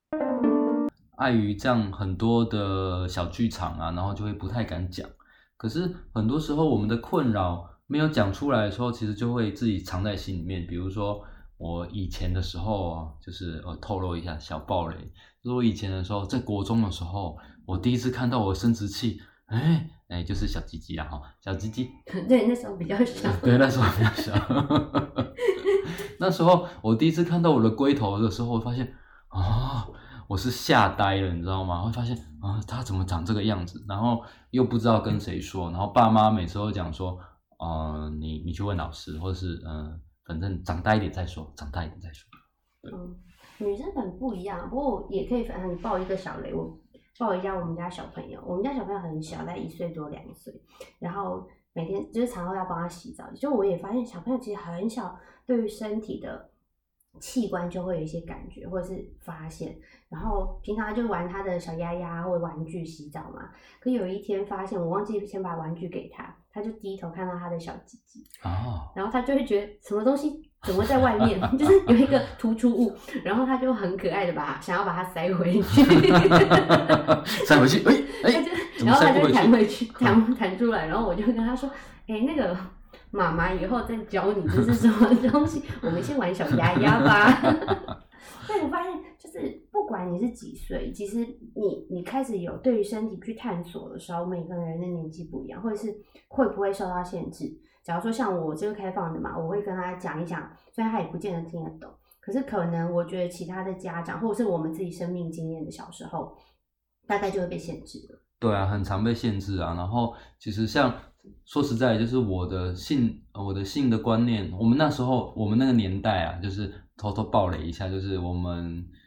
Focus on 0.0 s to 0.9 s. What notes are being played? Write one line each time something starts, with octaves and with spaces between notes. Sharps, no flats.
D#4
C4 D4
B3
A#3
A3 B3 D4
A#3